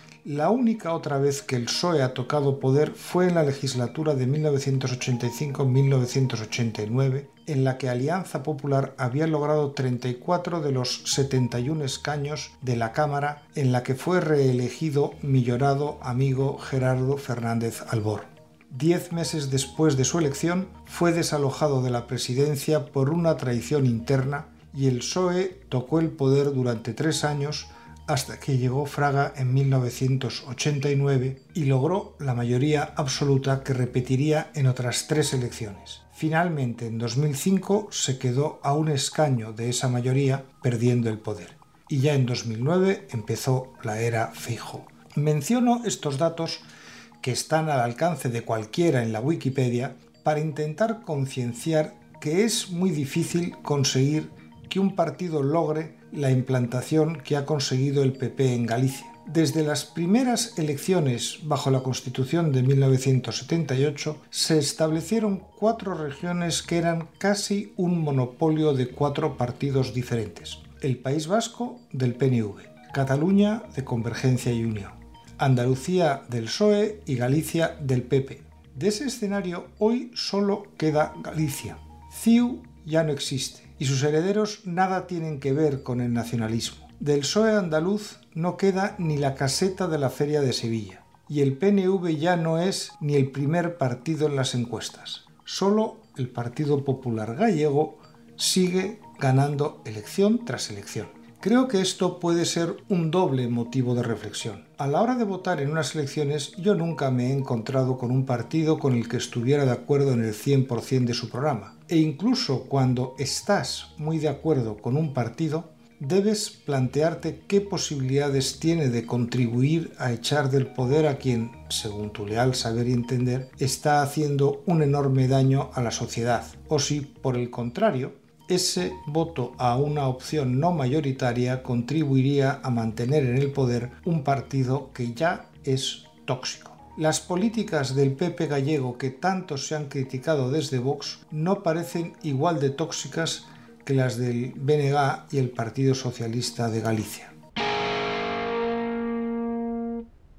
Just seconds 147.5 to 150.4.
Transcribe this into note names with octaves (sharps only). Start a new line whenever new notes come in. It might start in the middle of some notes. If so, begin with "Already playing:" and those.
A#3 G#4